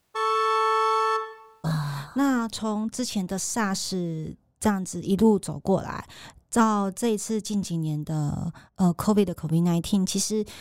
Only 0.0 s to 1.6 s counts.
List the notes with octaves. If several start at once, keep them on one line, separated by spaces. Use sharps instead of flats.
A4 A5 C#6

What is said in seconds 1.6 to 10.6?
啊、那从之前的 SARS 这样子一路走过来，到这一次近几年的呃 COVID 的 COVID nineteen，其实